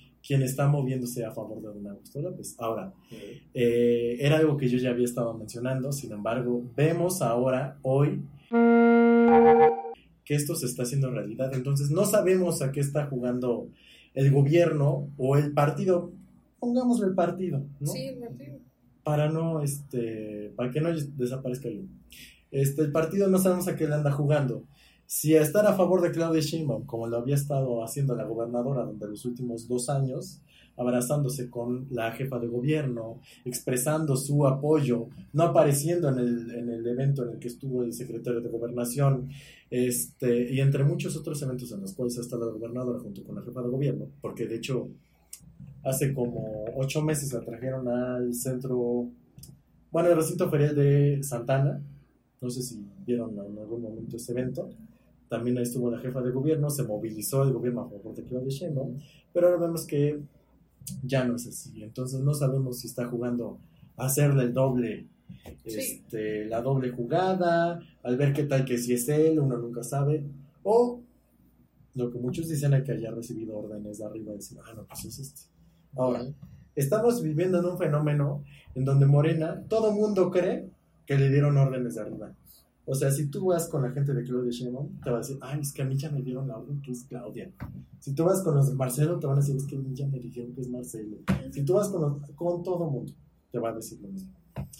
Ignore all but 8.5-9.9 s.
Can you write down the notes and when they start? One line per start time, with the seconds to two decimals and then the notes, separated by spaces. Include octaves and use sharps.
8.53 A#3
9.28 A#4 G5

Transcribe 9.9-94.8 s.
que esto se está haciendo realidad. Entonces, no sabemos a qué está jugando el gobierno o el partido, pongámosle el partido, ¿no? Sí, divertido. para no, este, para que no desaparezca yo. Este, el partido no sabemos a qué le anda jugando. Si a estar a favor de Claudia Sheinbaum, como lo había estado haciendo la gobernadora durante los últimos dos años, abrazándose con la jefa de gobierno, expresando su apoyo, no apareciendo en el, en el evento en el que estuvo el secretario de gobernación, este, y entre muchos otros eventos en los cuales ha estado la gobernadora junto con la jefa de gobierno, porque de hecho hace como ocho meses la trajeron al centro, bueno, el recinto ferial de Santana. No sé si vieron en algún momento ese evento. También ahí estuvo la jefa de gobierno, se movilizó el gobierno a favor de Claudia Sheinbaum, pero ahora vemos que ya no es así. Entonces no sabemos si está jugando a hacerle el doble, Sí. este, la doble jugada, al ver qué tal que si es él, uno nunca sabe, o lo que muchos dicen es que haya recibido órdenes de arriba, decir, ah, no, pues es este. Ahora, estamos viviendo en un fenómeno en donde Morena, todo mundo cree que le dieron órdenes de arriba. O sea, si tú vas con la gente de Claudia Sheinbaum, te va a decir, ay, es que a mí ya me dieron la orden que es Claudia. Si tú vas con los de Marcelo, te van a decir, es que a mí ya me dijeron que es Marcelo. Si tú vas con, los- con todo mundo, te va a decir lo mismo.